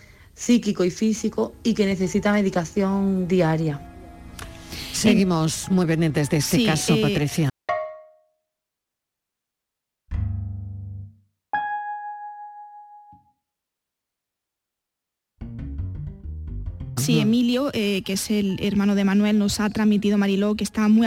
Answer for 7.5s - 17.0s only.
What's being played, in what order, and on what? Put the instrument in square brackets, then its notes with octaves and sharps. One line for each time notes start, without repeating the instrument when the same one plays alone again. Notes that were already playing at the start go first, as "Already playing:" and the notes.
[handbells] D#5 F5 C#6
[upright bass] D2 G2
[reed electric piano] G#5 G#6
[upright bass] A#2
C#2
F#2
D3
G3
D#2
G1
F2
C3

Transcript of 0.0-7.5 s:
psíquico y físico y que necesita medicación diaria. Seguimos muy pendientes de este caso, eh, Patricia.